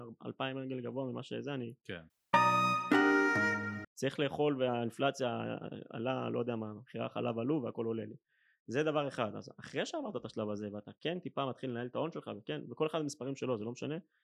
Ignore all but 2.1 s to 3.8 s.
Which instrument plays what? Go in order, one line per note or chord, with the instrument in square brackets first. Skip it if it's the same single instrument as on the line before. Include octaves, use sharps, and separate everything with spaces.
[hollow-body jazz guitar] B1 D5 A#5 [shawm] D#6
[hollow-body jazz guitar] D4 G4 F#5 [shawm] A#4
[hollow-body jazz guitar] G#2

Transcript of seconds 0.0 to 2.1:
באלפיים רגל גבוה ממה שזה אני כן.